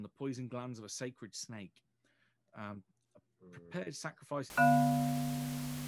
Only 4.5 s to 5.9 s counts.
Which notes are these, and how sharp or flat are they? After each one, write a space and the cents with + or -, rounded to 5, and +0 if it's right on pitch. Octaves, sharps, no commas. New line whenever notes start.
D3 -20 B3 +0 F5 +0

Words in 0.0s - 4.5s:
the poison glands of a sacred snake. Um, Mm, prepared sacrifice